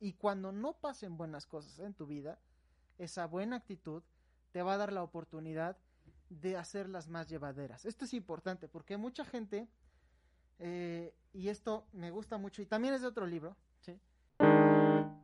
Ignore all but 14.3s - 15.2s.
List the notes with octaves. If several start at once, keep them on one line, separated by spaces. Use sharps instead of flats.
D#3 G#3 D4